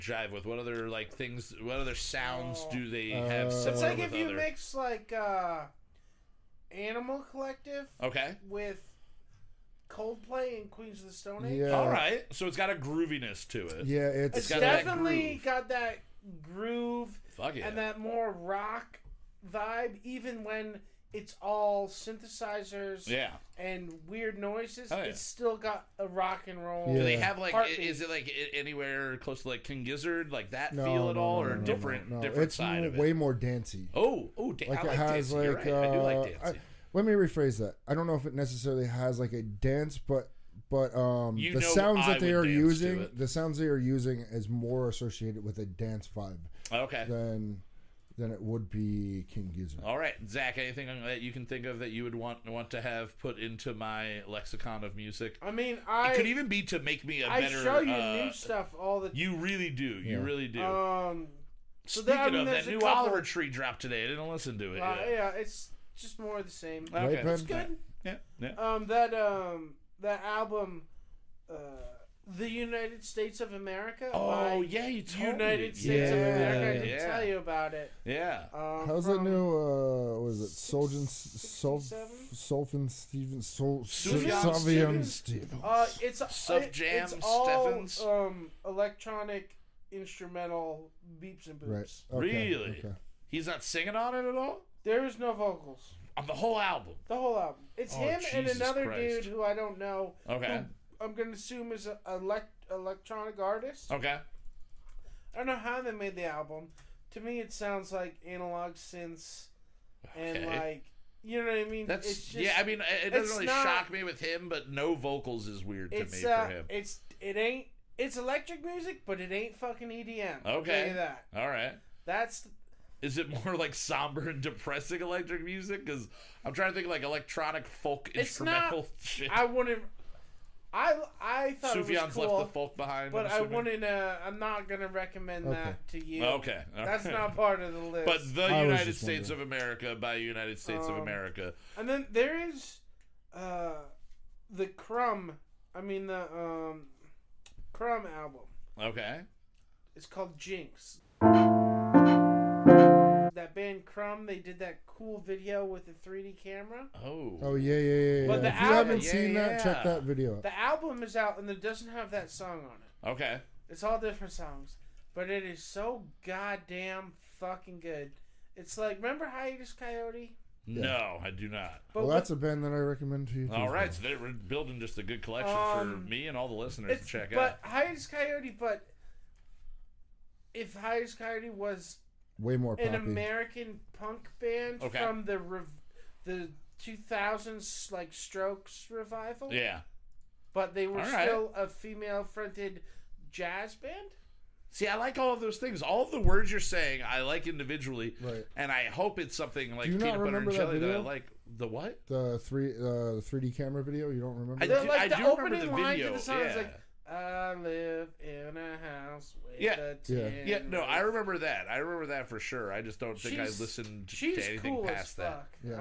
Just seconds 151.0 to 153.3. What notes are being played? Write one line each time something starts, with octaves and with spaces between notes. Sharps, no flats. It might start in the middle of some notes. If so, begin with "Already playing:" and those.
A2 A3 F4
F3 D4 F4
D3 F3 C4 F4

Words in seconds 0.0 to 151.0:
jive with? What other like things? What other sounds do they have? Uh, similar It's like with if you other? mix like uh, Animal Collective Okay. with Coldplay and Queens of the Stone Age. yeah. All right. So it's got a grooviness to it. Yeah, it's, It's got definitely groove. got that groove Fuck yeah. and that more rock vibe, even when it's all synthesizers Yeah. and weird noises. Oh, yeah. It's still got a rock and roll. Yeah. Do they have like? Heartbeat. Is it like anywhere close to like King Gizzard, like that no, feel at no, all, no, or no, no, different no, no. different it's side more- of it? way more dancey. Oh, oh, da- like I it like has dancing. You're like right. I do like uh, dancing. I- let me rephrase that. I don't know if it necessarily has like a dance, but but um You the know sounds I that they would are dance to using, it. the sounds they are using is more associated with a dance vibe okay. than than it would be King Gizzard. All right, Zach. Anything that you can think of that you would want want to have put into my lexicon of music? I mean, I It could even be to make me a I better. show you uh, new stuff all the time. You really do. You really do. um. So Speaking there- I mean, of, there's that a new couple- Oliver Tree dropped today. I didn't listen to it. Uh, yet. yeah, it's just more of the same. Okay. Right, It's good. Yeah, yeah. Um, that um, that album, uh, the United States of America. Oh, by yeah, you told United me. States of Yeah, America. I didn't yeah. tell you about it. Yeah. Um, How's that new? Uh, what is it? Soljan, Sol, 67? Solfin Stevens, Sol, Savian Stevens? Stevens. Uh, it's Suf it- Jam It's all um electronic instrumental beeps and Right. boops. Okay, Really? Okay. He's not singing on it at all There is no vocals. on the whole album. The whole album. It's Oh, him and another Christ. dude who I don't know. Okay. who I'm gonna assume is a elect- electronic artist. Okay. I don't know how they made the album. To me, it sounds like analog synths and like you know what I mean. That's it's just, yeah. I mean, it doesn't really not- shock me with him, but no vocals is weird to me uh, for him. it's it ain't it's electric music, but it ain't fucking EDM. I'll tell Okay. you that. All right. That's Is it more like somber and depressing electric music? Because I'm trying to think of like electronic folk It's not- instrumental shit. I wouldn't. I I thought it Sufjan's was cool, left the folk behind. but I'm I wouldn't. Uh, I'm not gonna recommend that to you. Okay, all that's right. not part of the list. But the I United States wondering. of America by United States of Um, America. And then there is uh the Crumb I mean the um Crumb album. Okay. It's called Jinx.